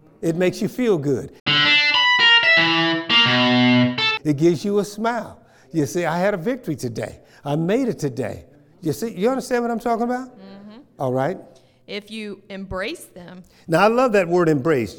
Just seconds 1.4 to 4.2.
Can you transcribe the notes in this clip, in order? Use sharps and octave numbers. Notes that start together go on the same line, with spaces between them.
D3
D4
B5
A#4
E5
E3
A#3
B2
A4